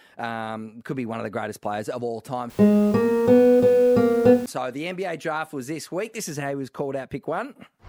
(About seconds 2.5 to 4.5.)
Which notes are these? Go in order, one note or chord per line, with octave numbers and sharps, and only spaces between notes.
G#3
A#3
B3
B3
A#3
B3